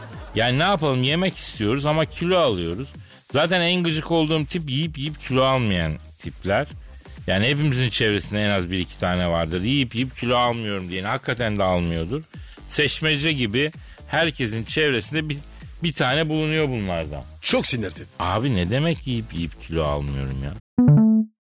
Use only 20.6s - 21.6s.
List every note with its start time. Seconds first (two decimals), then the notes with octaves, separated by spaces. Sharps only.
20.78 B3
20.88 D3
20.97 A3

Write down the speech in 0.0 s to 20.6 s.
Yani ne yapalım yemek istiyoruz ama kilo alıyoruz. Zaten en gıcık olduğum tip yiyip yiyip kilo almayan tipler. Yani hepimizin çevresinde en az bir iki tane vardır. Yiyip yiyip kilo almıyorum diyen hakikaten de almıyordur. Seçmece gibi herkesin çevresinde bir, bir tane bulunuyor bunlardan. Çok sinirdim. Abi ne demek yiyip yiyip kilo almıyorum ya?